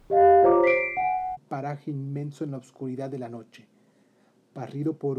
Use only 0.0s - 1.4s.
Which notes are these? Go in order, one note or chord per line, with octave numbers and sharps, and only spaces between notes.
G4 D#5 F5
F4 C5 C#5 A#5 D6
B6 C7 D7
F#5 G#5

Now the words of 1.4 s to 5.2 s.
paraje inmenso en la oscuridad de la noche, barrido por